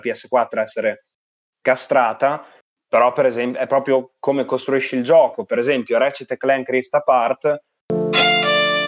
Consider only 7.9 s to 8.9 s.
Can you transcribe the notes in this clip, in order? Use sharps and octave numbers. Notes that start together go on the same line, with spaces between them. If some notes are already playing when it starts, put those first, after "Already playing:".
Already playing: D3 F3 A3
F5
D5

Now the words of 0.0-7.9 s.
PS4 a essere castrata, però per esempio è proprio come costruisci il gioco. Per esempio, Ratchet Clank Rift Apart,